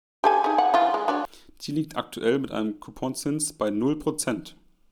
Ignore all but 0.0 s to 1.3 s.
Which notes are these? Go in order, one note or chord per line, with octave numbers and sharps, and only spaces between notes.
G4 A4 G#5
D#4 G#4
F#5
E3 F4
G#3
D4 F#4 C#5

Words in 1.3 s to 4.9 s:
Die liegt aktuell mit einem Couponzins bei 0%.